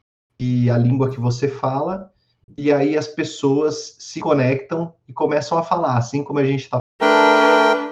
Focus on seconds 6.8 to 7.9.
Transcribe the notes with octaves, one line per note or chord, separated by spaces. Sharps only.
A3 D4 A#4 B4 G5